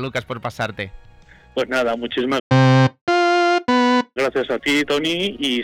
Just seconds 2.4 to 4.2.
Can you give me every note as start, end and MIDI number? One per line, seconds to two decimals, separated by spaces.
2.51 2.86 48
3.08 3.58 65
3.68 4.00 59